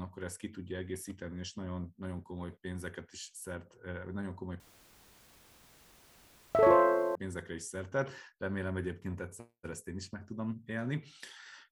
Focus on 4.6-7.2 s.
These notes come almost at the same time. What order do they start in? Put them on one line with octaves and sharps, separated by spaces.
E5 A4 C#5 F4 C5